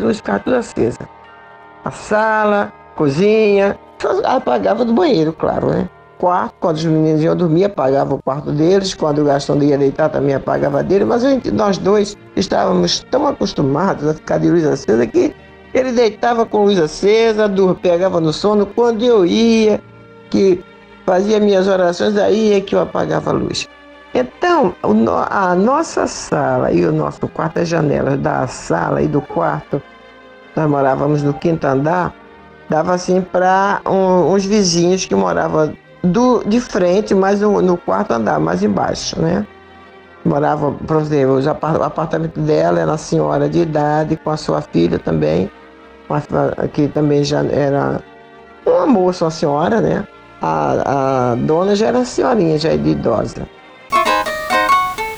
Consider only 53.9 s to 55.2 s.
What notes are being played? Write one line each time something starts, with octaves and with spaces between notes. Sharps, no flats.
F4 E5 C#6
D#4 B4 C5 G#5
D5 D#5
D#4 C5 D#5 F#5
F#5 C#6
A4